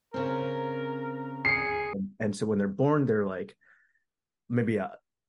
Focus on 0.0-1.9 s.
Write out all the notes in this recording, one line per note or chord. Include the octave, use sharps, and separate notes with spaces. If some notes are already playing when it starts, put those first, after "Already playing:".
C#3 C4 A#4
G#4 C7 C#7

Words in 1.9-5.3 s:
And, and so when they're born, they're like maybe a